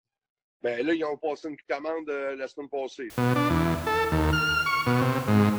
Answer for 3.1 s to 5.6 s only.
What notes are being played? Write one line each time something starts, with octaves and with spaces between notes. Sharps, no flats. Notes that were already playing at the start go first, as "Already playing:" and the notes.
B2
D4
E2
A4
D#2
F6
C#6
B2
C3
G#2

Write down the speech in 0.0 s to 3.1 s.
Ben là, ils ont passé une commande euh, la semaine passée.